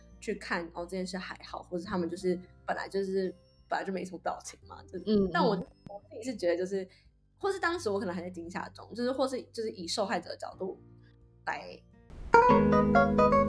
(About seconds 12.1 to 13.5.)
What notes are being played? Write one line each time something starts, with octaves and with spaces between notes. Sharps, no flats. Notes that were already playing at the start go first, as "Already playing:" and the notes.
A#4
B4
D#2 D#3 G#3 B3 A#4 C#5
B4 D#5
C#5 F5
B4 D#5
C#5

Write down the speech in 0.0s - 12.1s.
去看哦这件事还好，或者他们就是本来就是本来就没什么表情嘛，就嗯，但我我自己是觉得就是，或是当时我可能还在惊吓中，就是或是就是以受害者的角度来